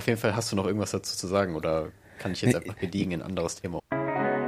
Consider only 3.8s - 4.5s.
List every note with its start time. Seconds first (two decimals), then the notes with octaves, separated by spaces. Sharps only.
3.92 C#3 E4
4.08 D#4
4.16 G#3 C#4 F#4
4.24 B3